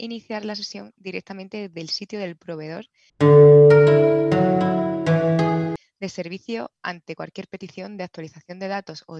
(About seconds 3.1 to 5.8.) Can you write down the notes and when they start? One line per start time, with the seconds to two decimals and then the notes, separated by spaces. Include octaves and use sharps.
3.20 D3
3.70 A#4
3.87 E4
4.31 F#3
4.61 E4
5.06 E3
5.39 G#4